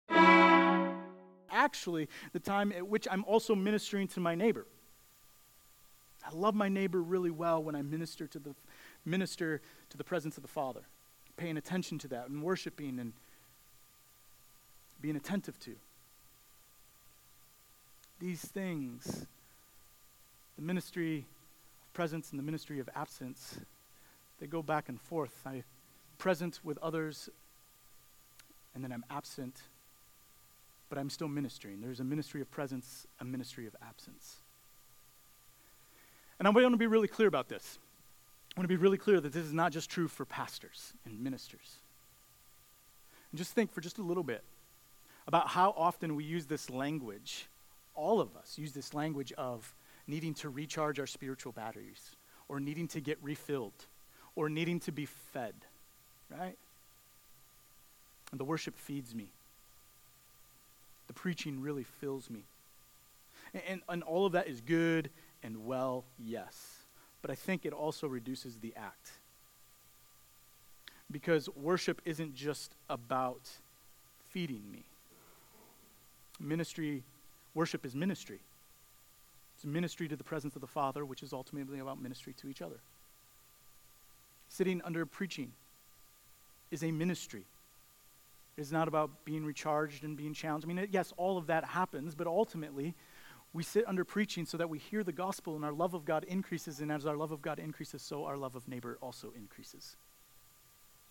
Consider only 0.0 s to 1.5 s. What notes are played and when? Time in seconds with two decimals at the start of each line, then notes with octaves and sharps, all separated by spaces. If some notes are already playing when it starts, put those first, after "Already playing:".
0.13 F#3 C#4 E4